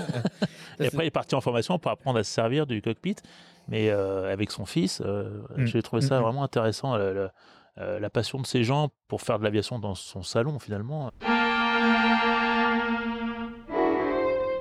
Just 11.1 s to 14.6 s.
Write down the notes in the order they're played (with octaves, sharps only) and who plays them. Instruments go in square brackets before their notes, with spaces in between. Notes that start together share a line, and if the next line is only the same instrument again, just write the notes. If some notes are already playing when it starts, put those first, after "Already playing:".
[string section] A#3 [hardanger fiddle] G5 A5
[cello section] D4 E4 F#4 G#4 A#4
C5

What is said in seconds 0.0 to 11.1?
Et après il est parti en formation pour apprendre à se servir du cockpit, mais euh, avec son fils, euh, Mm. j'ai trouvé ça Mm, mm. vraiment intéressant la, la- euh, la passion de ces gens pour faire de l'aviation dans son salon finalement.